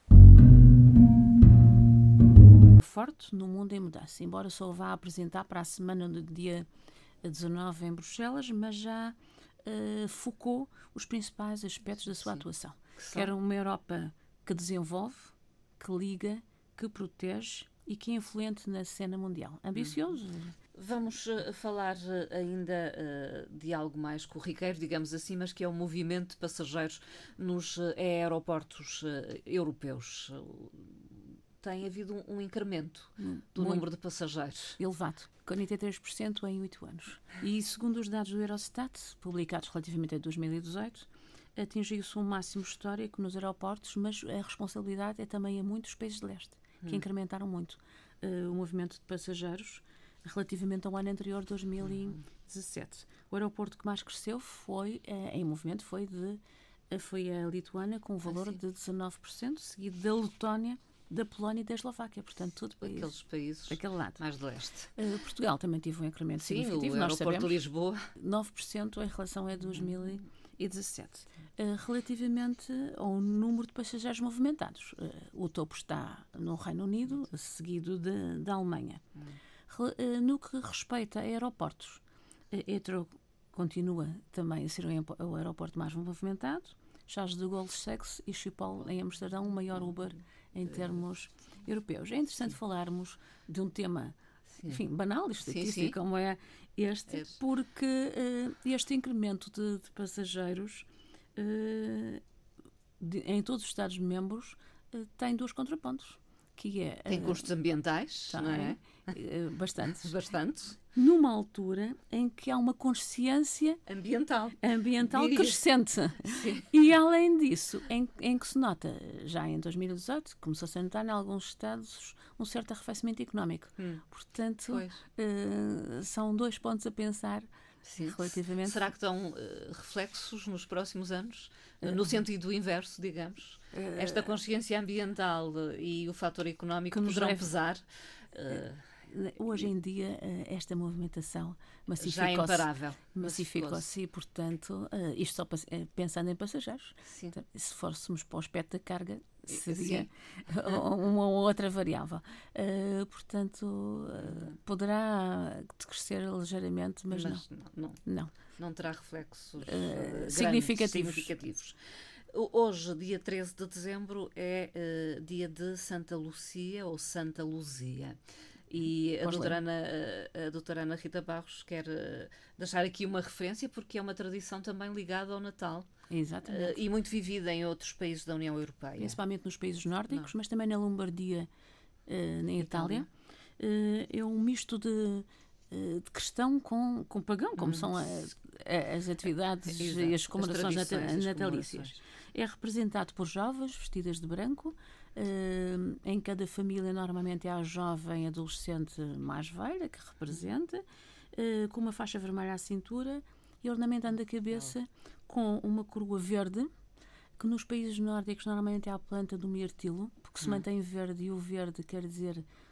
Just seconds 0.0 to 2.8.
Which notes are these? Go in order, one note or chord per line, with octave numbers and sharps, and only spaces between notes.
F#1
B2
A#3
A#2
A#2
G#2
G#2